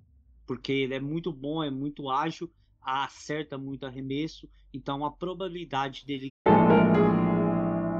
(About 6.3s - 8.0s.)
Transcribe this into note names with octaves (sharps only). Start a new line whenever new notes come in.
A#1 A2 E3 G#3 A4
A#4
G#4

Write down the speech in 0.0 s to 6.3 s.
Porque ele é muito bom, é muito ágil, acerta muito arremesso, então a probabilidade dele